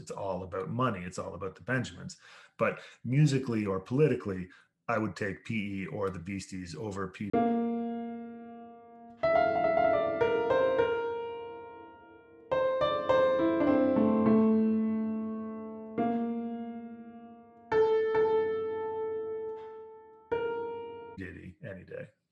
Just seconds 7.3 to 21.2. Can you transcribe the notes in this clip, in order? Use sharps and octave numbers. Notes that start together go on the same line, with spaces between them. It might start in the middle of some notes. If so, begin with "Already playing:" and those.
A#3
E5
F5
F5
E5
F5
E5
D5
A#4
C5
A#4
C5
D5
C5
E4
D4
C4
A3
A3
A#3
A4
A4
A#4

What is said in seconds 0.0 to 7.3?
It's all about money, it's all about the Benjamins. But musically or politically, I would take PE or the Beasties over P.